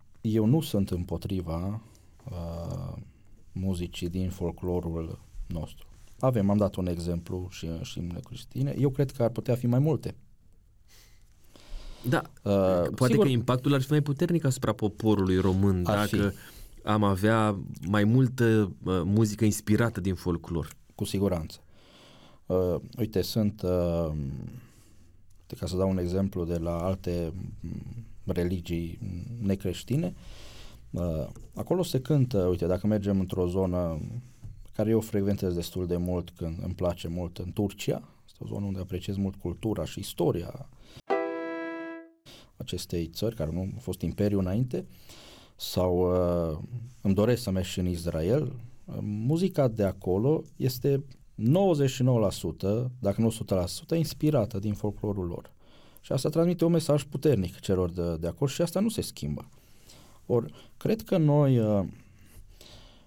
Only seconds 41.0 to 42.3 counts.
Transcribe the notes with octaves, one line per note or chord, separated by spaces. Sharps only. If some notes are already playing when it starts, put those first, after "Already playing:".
E4 G4 B4 E5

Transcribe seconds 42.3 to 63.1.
acestei țări, care nu a fost imperiu înainte, uh, sau uh, îmi doresc să merg și în Israel, uh, muzica de acolo este 99%, dacă nu 100%, inspirată din folclorul lor. Și asta transmite un mesaj puternic celor de, de acolo și asta nu se schimbă. Ori, cred că noi, uh,